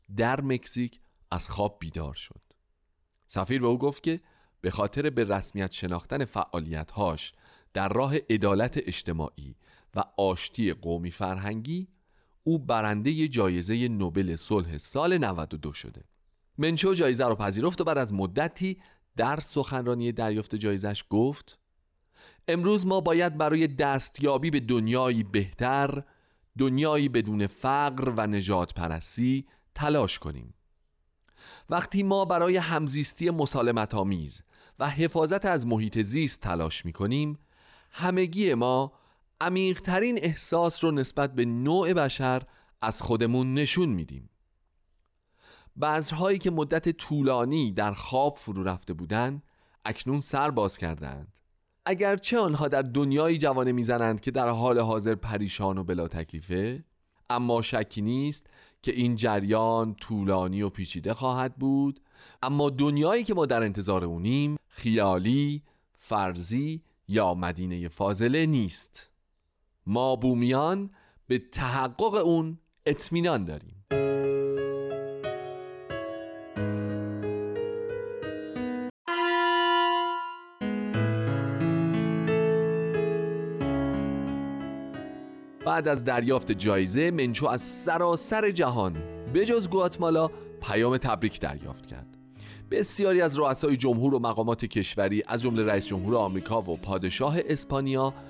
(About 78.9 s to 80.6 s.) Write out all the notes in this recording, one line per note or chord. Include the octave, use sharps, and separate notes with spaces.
F4 B5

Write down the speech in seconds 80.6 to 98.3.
بعد از دریافت جایزه منچو از سراسر جهان بجز گواتمالا پیام تبریک دریافت کرد. بسیاری از رؤسای جمهور و مقامات کشوری از جمله رئیس جمهور آمریکا و پادشاه اسپانیا